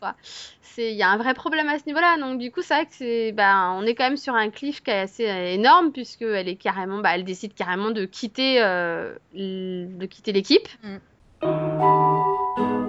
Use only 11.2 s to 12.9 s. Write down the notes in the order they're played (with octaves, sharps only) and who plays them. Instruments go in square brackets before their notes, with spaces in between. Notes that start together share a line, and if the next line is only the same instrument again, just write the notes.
[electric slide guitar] D3 D#3 D#5 [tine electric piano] E4 F#4
[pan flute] G4 [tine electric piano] F#5 A5 B5
[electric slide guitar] G#2 B3 [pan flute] G#4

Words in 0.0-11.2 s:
quoi. Il y a un vrai problème à ce niveau-là. Donc du coup, c'est vrai que c'est, bah, on est quand même sur un cliff qui est assez euh, énorme puisque elle est carrément, bah, elle décide carrément de quitter, euh, l- de quitter l'équipe, Mm.